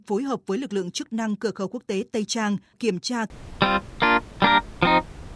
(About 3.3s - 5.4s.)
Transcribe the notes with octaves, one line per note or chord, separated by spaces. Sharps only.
G3 C4 F4
A#3 D4 F4
G3 A#3 D4 G4 A#4
F3 C4 D#4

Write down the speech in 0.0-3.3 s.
phối hợp với lực lượng chức năng cửa khẩu quốc tế Tây Trang kiểm tra